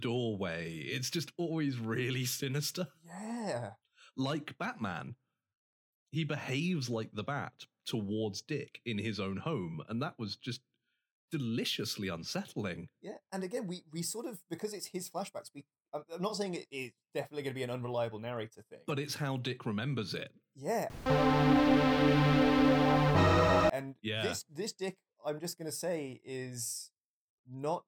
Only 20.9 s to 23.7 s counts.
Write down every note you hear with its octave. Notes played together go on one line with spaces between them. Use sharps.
D3 C4
F#2 E3 D#5 E6 A#6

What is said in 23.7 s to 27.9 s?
and Yeah. this this Dick, I'm just gonna say, is not